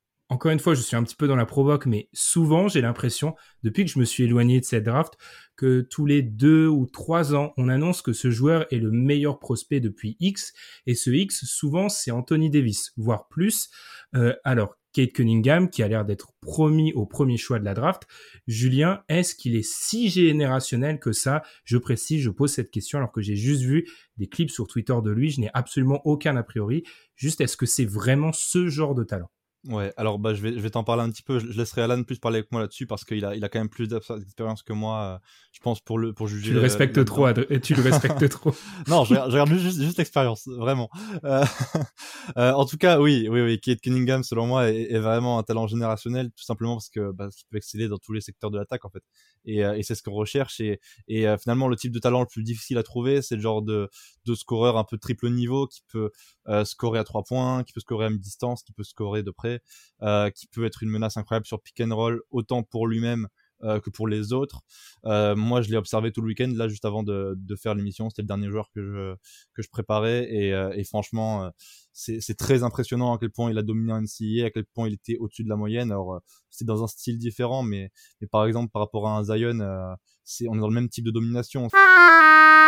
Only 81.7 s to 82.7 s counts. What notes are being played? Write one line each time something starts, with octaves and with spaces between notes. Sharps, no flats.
G4
F#4
F4
E4
D#4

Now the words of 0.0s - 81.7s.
encore une fois, je suis un petit peu dans la provoque, mais souvent, j'ai l'impression, depuis que je me suis éloigné de cette draft, que tous les deux ou trois ans, on annonce que ce joueur est le meilleur prospect depuis X, et ce X, souvent, c'est Anthony Davis, voire plus. Euh, alors, Kate Cunningham, qui a l'air d'être promis au premier choix de la draft. Julien, est-ce qu'il est si générationnel que ça? Je précise, je pose cette question alors que j'ai juste vu des clips sur Twitter de lui, je n'ai absolument aucun a priori. Juste, est-ce que c'est vraiment ce genre de talent? Ouais, alors bah je vais je vais t'en parler un petit peu. Je, laisserai Alan plus parler avec moi là-dessus parce qu'il a il a quand même plus d'expérience que moi. Euh, je pense pour le pour juger. Tu le respectes trop, et tu le respectes trop. non, je, regarde juste juste l'expérience, vraiment. Euh, euh, en tout cas, oui, oui, oui. Kate Cunningham, selon moi, est, est, vraiment un talent générationnel, tout simplement parce que bah, qu'il peut exceller dans tous les secteurs de l'attaque en fait. Et, euh, et c'est ce qu'on recherche. Et, et euh, finalement, le type de talent le plus difficile à trouver, c'est le genre de de scoreur un peu triple niveau qui peut scorer à trois points, qui peut scorer à mi-distance, qui peut scorer de près. Euh, qui peut être une menace incroyable sur pick and roll, autant pour lui-même euh, que pour les autres. Euh, moi, je l'ai observé tout le week-end, là, juste avant de, de faire l'émission. C'était le dernier joueur que je, que je préparais. Et, et franchement, c'est très impressionnant à quel point il a dominé en NCAA, à quel point il était au-dessus de la moyenne. Alors, c'est dans un style différent, mais, mais par exemple, par rapport à un Zion, c'est on est dans le même type de domination.